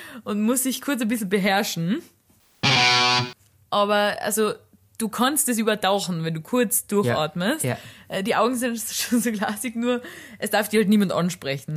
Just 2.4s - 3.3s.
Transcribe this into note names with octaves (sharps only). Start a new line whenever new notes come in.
C#3
C3
B2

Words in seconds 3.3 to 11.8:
Aber also du kannst es übertauchen, wenn du kurz durchatmest. Ja. Äh, Die Augen sind schon so glasig, nur es darf dir halt niemand ansprechen.